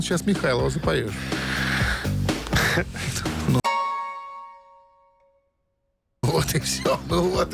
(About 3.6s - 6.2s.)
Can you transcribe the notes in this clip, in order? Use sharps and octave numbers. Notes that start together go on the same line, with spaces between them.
C#5 A#5 C#6